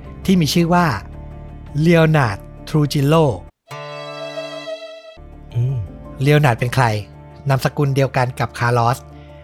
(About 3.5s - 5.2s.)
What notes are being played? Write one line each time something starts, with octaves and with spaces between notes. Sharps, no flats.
D3 E5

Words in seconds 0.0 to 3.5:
ที่มีชื่อว่า เล o โอนาร์ด ทรูจิโล